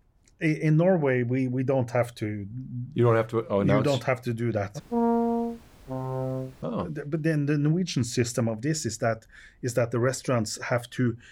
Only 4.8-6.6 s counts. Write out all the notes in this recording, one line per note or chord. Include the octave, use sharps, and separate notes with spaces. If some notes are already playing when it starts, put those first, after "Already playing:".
A#3
C3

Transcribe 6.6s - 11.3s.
Oh. But then the Norwegian system of this is that is that the restaurants have to